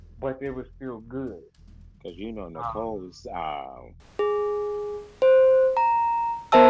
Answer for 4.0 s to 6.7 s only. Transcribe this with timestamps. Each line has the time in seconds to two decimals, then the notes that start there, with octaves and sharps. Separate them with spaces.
4.19 G#4
5.22 C5
5.77 A#5
6.52 B3 A#4 C5 E5 A5 E6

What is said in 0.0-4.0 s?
but they were still good. Because you know Nicole's, uh,